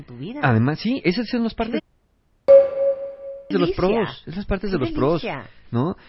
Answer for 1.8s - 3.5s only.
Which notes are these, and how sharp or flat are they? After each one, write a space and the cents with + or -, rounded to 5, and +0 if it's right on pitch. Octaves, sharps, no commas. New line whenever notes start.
C#5 -15